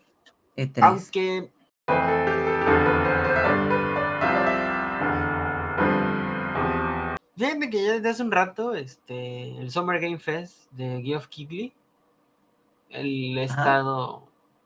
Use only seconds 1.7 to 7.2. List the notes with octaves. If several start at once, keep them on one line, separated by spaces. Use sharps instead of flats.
F2 E3 A3 C4 B4
A4
G4
A4
G4
F1 E2 D3 F3 A4
B4
C5
C5
E5
G1 G2 D3 D5
B4
D5
C2 C3 F3 C4 F4 E5
D5
E5
F1 E2 D3
G1 G2 D3 F3 C4 B4
E2 C3 F3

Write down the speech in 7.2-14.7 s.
fíjate que ya desde hace un rato, este, el Summer Game Fest de Geoff Keighley, el estado